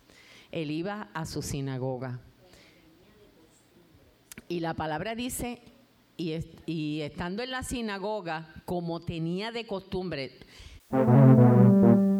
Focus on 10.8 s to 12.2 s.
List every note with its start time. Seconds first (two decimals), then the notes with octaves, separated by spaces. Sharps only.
10.92 C3 A3
11.07 B2
11.15 C#3
11.23 C3
11.37 B2
11.52 G3
11.82 A#2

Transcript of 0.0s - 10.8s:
Él iba a su sinagoga. Y la palabra dice, y, estando en la sinagoga, como tenía de costumbre,